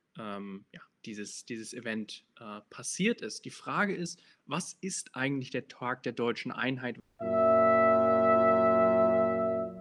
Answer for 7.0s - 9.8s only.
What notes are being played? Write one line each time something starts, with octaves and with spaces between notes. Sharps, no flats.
F#2 A#2 E5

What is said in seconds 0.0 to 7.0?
ähm, ja, dieses, dieses Event äh, passiert ist. Die Frage ist, was ist eigentlich der Tag der deutschen Einheit?